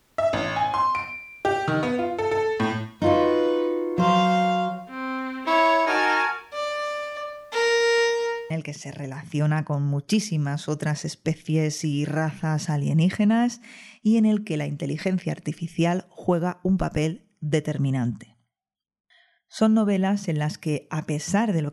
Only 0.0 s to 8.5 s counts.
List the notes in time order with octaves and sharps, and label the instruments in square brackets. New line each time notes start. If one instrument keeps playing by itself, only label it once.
[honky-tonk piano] E5
A1
G#5
C6
D7
G4
D#3
B3
F4
A4
A4
A2
[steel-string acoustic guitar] D#4 F4 F#4 [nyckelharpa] B4
[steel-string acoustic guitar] F#3 C5 [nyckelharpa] F5
[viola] C4
[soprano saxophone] E4 [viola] C#5 C#6
[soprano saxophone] D#4 [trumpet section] F#4 A#4 [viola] G#5 A5
[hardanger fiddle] D5
A#4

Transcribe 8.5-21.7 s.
el que se relaciona con muchísimas otras especies y razas alienígenas y en el que la inteligencia artificial juega un papel determinante. Son novelas en las que, a pesar de lo